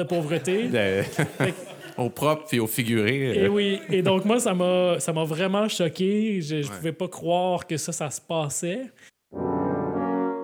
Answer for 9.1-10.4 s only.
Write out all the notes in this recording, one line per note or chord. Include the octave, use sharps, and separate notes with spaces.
C#2 F#2 B2 D3 F#3 G3
F#3 A#3 C#4